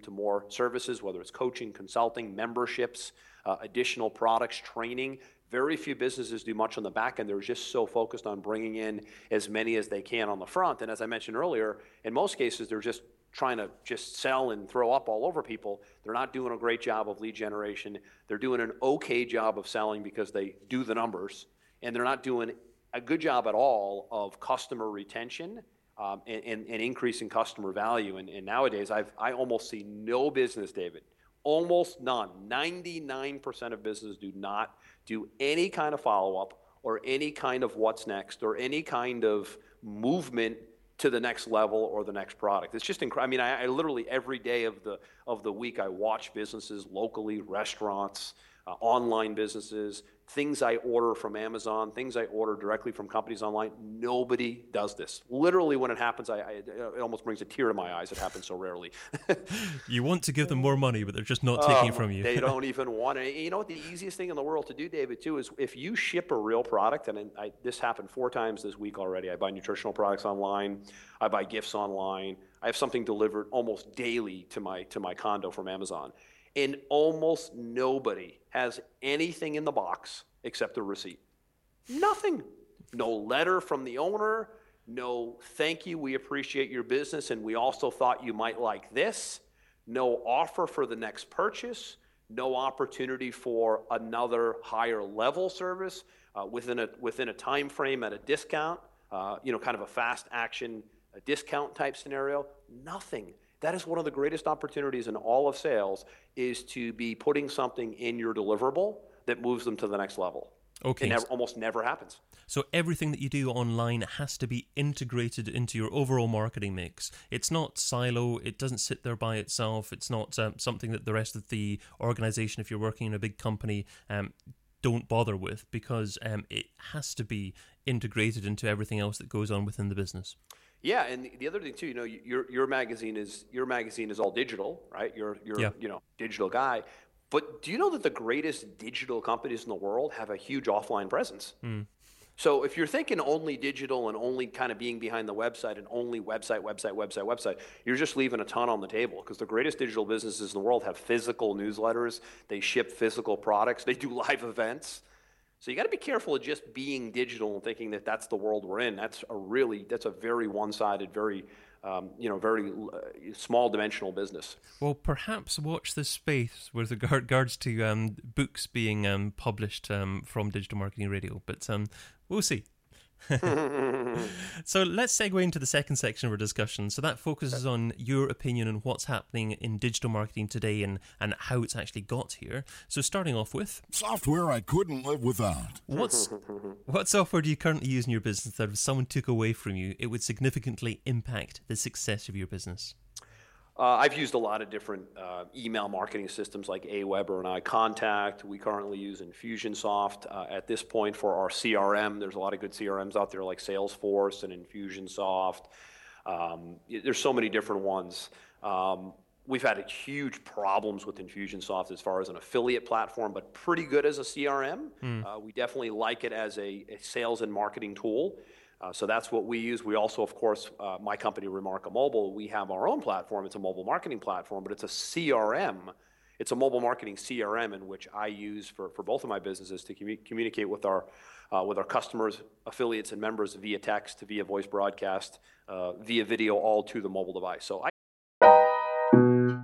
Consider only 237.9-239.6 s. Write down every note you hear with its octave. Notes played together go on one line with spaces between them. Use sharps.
B4 D#5 G5 A#5
B2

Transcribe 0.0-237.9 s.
to more services, whether it's coaching, consulting, memberships, uh, additional products, training? Very few businesses do much on the back end. They're just so focused on bringing in as many as they can on the front. And as I mentioned earlier, in most cases, they're just trying to just sell and throw up all over people. They're not doing a great job of lead generation. They're doing an okay job of selling because they do the numbers, and they're not doing a good job at all of customer retention um, and, and, and, increasing customer value. And, and nowadays, I've, I almost see no business, David, almost none. 99% of businesses do not do any kind of follow up or any kind of what's next or any kind of movement to the next level or the next product. It's just incredible. I mean, I, I, literally every day of the of the week I watch businesses locally, restaurants, uh, online businesses, things I order from Amazon, things I order directly from companies online. Nobody does this. Literally, when it happens, I, I, it almost brings a tear to my eyes. It happens so rarely. you want to give them more money, but they're just not taking um, from you. they don't even want it. You know what? The easiest thing in the world to do, David, too, is if you ship a real product, and I, this happened four times this week already. I buy nutritional products online. I buy gifts online. I have something delivered almost daily to my to my condo from Amazon, and almost nobody has anything in the box except a receipt. Nothing. No letter from the owner. No, thank you. We appreciate your business and we also thought you might like this. No offer for the next purchase. No opportunity for another higher level service uh, within a within a time frame at a discount. Uh, you know, kind of a fast action a discount type scenario. Nothing. That is one of the greatest opportunities in all of sales is to be putting something in your deliverable that moves them to the next level. Okay. It never, almost never happens. So everything that you do online has to be integrated into your overall marketing mix. It's not silo. It doesn't sit there by itself. It's not um, something that the rest of the organization, if you're working in a big company, um, don't bother with because um, it has to be integrated into everything else that goes on within the business. Yeah, and the other thing too, you know, your your magazine is your magazine is all digital, right? You're you're Yeah. you know digital guy. But do you know that the greatest digital companies in the world have a huge offline presence? Hmm. So if you're thinking only digital and only kind of being behind the website and only website, website, website, website, you're just leaving a ton on the table because the greatest digital businesses in the world have physical newsletters, they ship physical products, they do live events. So you got to be careful of just being digital and thinking that that's the world we're in. That's a really that's a very one-sided, very um, you know, very uh, small dimensional business. Well, perhaps watch this space with regards to um, books being um, published um, from Digital Marketing Radio, but um, we'll see. so let's segue into the second section of our discussion. So that focuses on your opinion on what's happening in digital marketing today and, and how it's actually got here. So starting off with, Software I couldn't live without. what's what software do you currently use in your business that if someone took away from you, it would significantly impact the success of your business? Uh, I've used a lot of different uh, email marketing systems like Aweber and iContact. We currently use Infusionsoft uh, at this point for our CRM. There's a lot of good CRMs out there like Salesforce and Infusionsoft. Um, there's so many different ones. Um, we've had huge problems with Infusionsoft as far as an affiliate platform, but pretty good as a CRM. Uh, we definitely like it as a, a sales and marketing tool. Uh, so that's what we use. We also, of course, uh, my company, Remarka Mobile, we have our own platform. It's a mobile marketing platform, but it's a CRM. It's a mobile marketing CRM in which I use for, for both of my businesses to commu- communicate with our, uh, with our customers, affiliates, and members via text, via voice broadcast, via video, all to the mobile device. So I